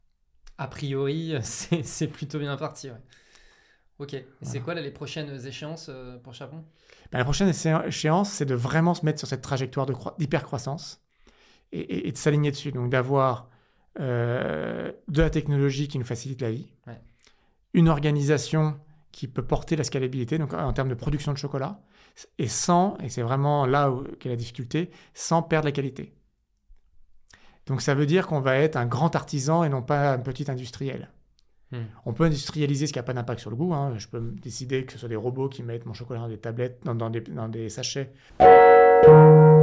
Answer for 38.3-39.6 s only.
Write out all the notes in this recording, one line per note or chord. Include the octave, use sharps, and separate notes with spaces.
A#4 C#5 E5 F#5
D#3 A#4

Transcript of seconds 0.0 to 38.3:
A priori, c'est plutôt bien parti, ouais. Ok. Et c'est quoi les prochaines échéances euh, pour Chapon ben, La prochaine échéance, c'est de vraiment se mettre sur cette trajectoire d'hypercroissance et, et, de s'aligner dessus. Donc, d'avoir euh, de la technologie qui nous facilite la vie, une organisation qui peut porter la scalabilité, donc en termes de production de chocolat, et sans, et c'est vraiment là où qu'est la difficulté, sans perdre la qualité. Donc ça veut dire qu'on va être un grand artisan et non pas un petit industriel. Hmm. On peut industrialiser ce qui n'a pas d'impact sur le goût. Hein. Je peux décider que ce soit des robots qui mettent mon chocolat dans des tablettes, dans, des, dans des, sachets.